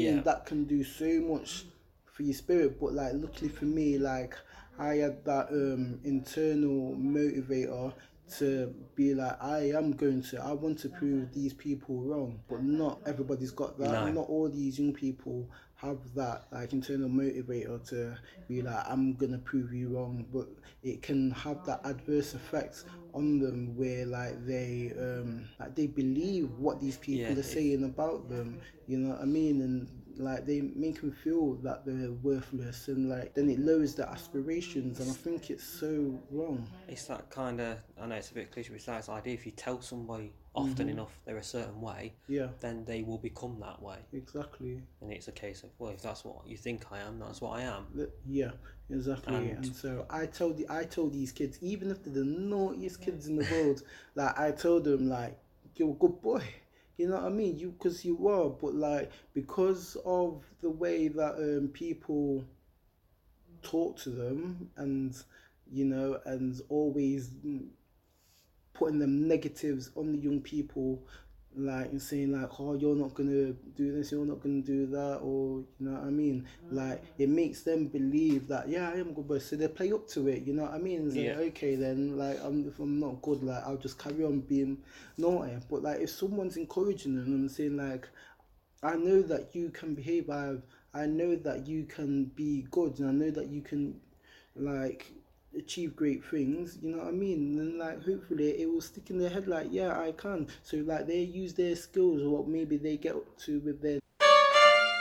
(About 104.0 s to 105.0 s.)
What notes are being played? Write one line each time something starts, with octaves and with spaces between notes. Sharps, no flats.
C#5 D5
D5 F5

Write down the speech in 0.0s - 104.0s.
Yeah. That can do so much for your spirit. But like luckily for me, like I had that um internal motivator to be like I am going to I want to prove these people wrong. But not everybody's got that. No. Not all these young people have that like internal motivator to be like I'm gonna prove you wrong but it can have that adverse effect on them where like they um like they believe what these people Yeah, are saying about them you know what I mean and like they make them feel that they're worthless and like then it lowers their aspirations and I think it's so wrong It's that kind of, I know it's a bit cliche, but it's that idea if you tell somebody often Mm-hmm. enough they're a certain way, yeah then they will become that way. exactly And it's a case of, well, if that's what you think I am, that's what I am. Yeah, exactly. And- And, so I told the I told these kids, even if they're the naughtiest kids in the world, like I told them, like you're a good boy. You know what I mean? You because you were, but like because of the way that um, people talk to them, and you know, and always mm, putting them negatives on the young people like and saying like oh you're not gonna do this you're not gonna do that or you know what I mean? Like mm. it makes them believe that yeah I am good but so they play up to it you know what I mean? And say, Yeah. okay then like I'm, if I'm not good like I'll just carry on being naughty. But like if someone's encouraging them and saying like I know that you can behave I I know that you can be good and I know that you can like achieve great things you know what i mean? And like hopefully it will stick in their head like yeah i can. So like they use their skills or what maybe they get up to with their